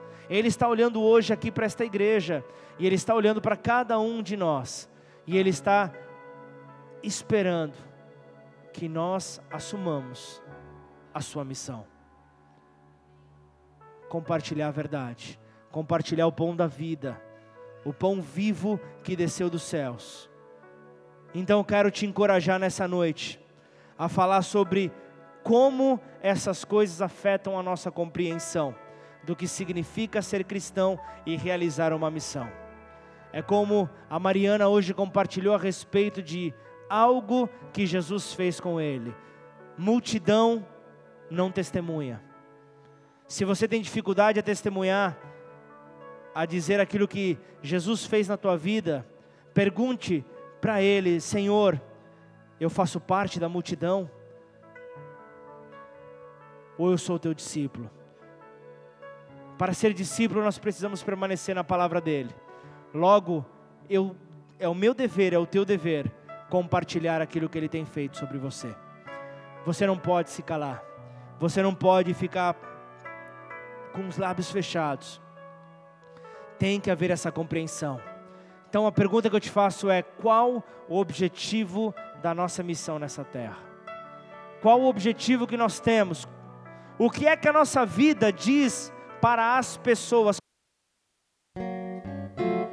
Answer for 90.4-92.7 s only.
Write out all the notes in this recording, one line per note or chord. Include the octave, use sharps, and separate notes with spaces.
F#3 A#3
G2 C#4
F3 F#3 A3 F4 F#4 E5